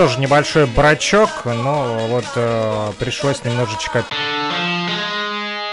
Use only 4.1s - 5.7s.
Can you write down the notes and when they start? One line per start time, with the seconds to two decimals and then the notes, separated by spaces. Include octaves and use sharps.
4.12 D3
4.50 F3
4.87 G#3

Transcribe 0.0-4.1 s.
Тоже небольшой брачок, но вот э, пришлось немножечко